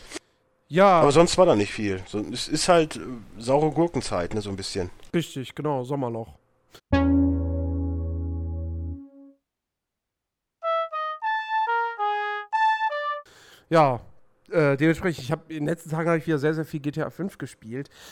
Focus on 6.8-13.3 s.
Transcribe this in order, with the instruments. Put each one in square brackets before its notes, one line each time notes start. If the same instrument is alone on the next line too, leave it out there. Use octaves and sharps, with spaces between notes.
[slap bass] E2 [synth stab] C#4
[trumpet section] E5
D#5
A5
A#4
G#4
A5
D5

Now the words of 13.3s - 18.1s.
Ja, äh, dementsprechend, ich habe in den letzten Tagen habe ich wieder sehr, sehr viel GTA 5 gespielt.